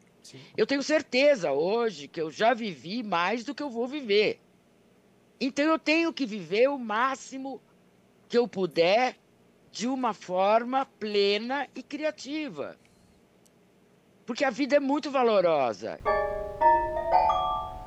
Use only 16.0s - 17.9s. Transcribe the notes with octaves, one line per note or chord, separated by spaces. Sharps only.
G4 G#4 D5 D#5 G#5
E4 F4 D#5 A#5
E5
C#5 F#5 G#5 A5
D6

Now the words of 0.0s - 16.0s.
Sim. Eu tenho certeza hoje que eu já vivi mais do que eu vou viver. Então eu tenho que viver o máximo que eu puder de uma forma plena e criativa. Porque a vida é muito valorosa.